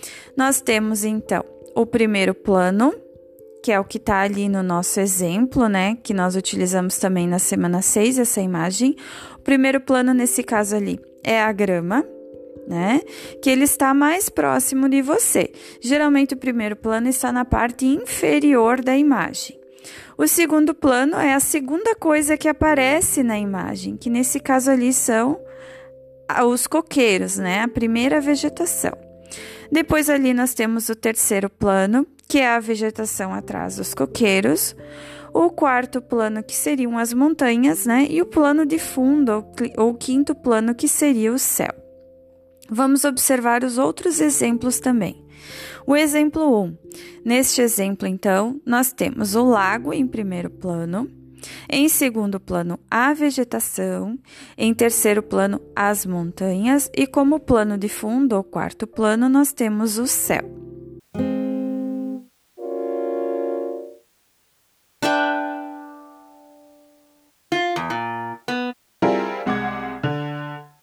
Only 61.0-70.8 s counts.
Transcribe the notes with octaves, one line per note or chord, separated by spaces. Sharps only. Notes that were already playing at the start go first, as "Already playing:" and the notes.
G#3 C4
C#4 F4 F#4 A#4 C#5 D5
D4 B4 E5 G5
F4
E2
A#2
B3
G3 C4 E4 F4 G#4 A#4
C2 G#3 F#5 D6 G#6
D3